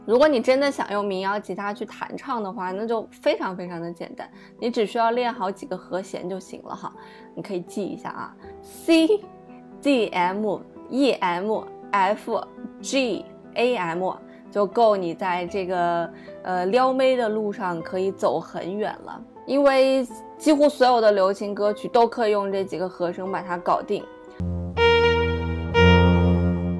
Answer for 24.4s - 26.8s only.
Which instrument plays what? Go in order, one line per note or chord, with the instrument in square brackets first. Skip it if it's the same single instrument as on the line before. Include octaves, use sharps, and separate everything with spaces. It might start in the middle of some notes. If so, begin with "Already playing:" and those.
Already playing: [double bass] F2
[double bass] E2 [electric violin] A#4
[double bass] F2 [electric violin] A#4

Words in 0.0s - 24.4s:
如果你真的想用民谣吉他去弹唱的话，那就非常非常的简单，你只需要练好几个和弦就行了哈。你可以记一下啊，C、D、M、E、M、F、G、A、M 就够你在这个呃撩妹的路上可以走很远了。因为几乎所有的流行歌曲都可以用这几个和声把它搞定，